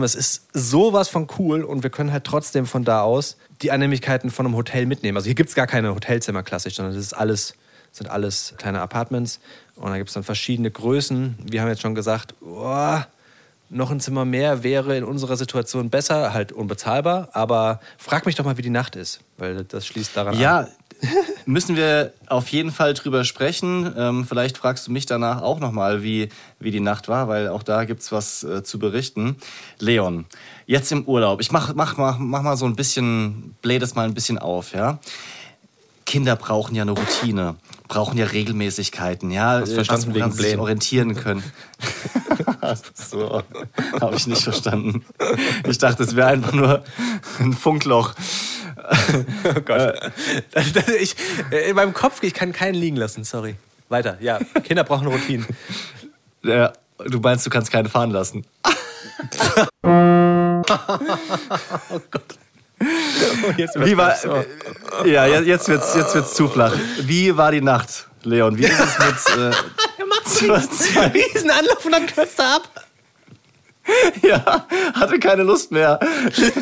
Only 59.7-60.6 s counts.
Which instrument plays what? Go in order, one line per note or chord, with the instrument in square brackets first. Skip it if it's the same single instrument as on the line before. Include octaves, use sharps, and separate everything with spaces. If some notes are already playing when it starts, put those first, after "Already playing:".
[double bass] F3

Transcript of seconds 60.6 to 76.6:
oh Gott. Jetzt Wie war, so. Ja, jetzt wird's, jetzt wird's zu flach. Wie war die Nacht, Leon? Wie ist es mit. Äh, er macht so einen riesen Anlauf und dann kürzt er ab. Ja, hatte keine Lust mehr.